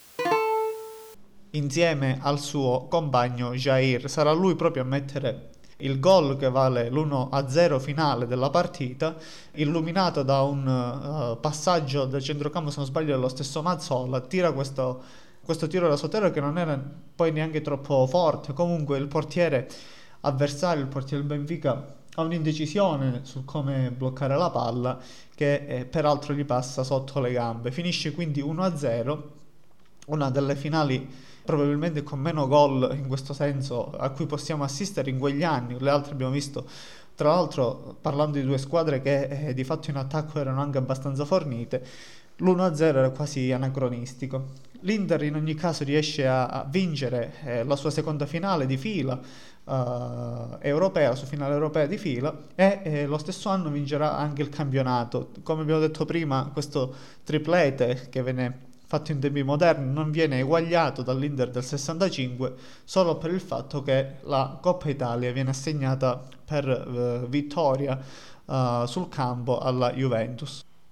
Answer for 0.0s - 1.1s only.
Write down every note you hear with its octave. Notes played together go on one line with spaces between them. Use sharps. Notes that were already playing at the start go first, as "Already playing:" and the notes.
B4
F4
A4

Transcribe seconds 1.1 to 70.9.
insieme al suo compagno Jair. Sarà lui proprio a mettere il gol che vale l'1-0 finale della partita, illuminato da un uh, passaggio del centrocampo, se non sbaglio, dello stesso Mazzola, tira questo questo tiro da sotterra che non era poi neanche troppo forte. Comunque il portiere avversario, il portiere del Benfica, ha un'indecisione su come bloccare la palla che eh, peraltro gli passa sotto le gambe. Finisce quindi 1-0, una delle finali probabilmente con meno gol in questo senso a cui possiamo assistere in quegli anni. Le altre abbiamo visto tra l'altro parlando di due squadre che eh, di fatto in attacco erano anche abbastanza fornite, l'1-0 era quasi anacronistico. L'Inter in ogni caso riesce a, a vincere eh, la sua seconda finale di fila uh, europea, la sua finale europea di fila e eh, lo stesso anno vincerà anche il campionato. Come abbiamo detto prima, questo triplete che viene fatto in tempi moderni non viene eguagliato dall'Inter del 65 solo per il fatto che la Coppa Italia viene assegnata per uh, vittoria uh, sul campo alla Juventus.